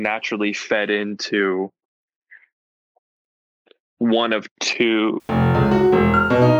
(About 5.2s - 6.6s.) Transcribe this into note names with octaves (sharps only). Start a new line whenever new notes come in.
F1
C#2
F#4
E1
F6
B2
D#4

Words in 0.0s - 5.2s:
naturally fed into one of two